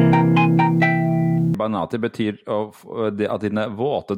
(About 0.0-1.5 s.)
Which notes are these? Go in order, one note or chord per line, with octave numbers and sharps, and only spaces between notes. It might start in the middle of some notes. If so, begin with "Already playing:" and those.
Already playing: C3 E3 A#3
G5 A#5
G#5 C6
G5 A#5
E5 G5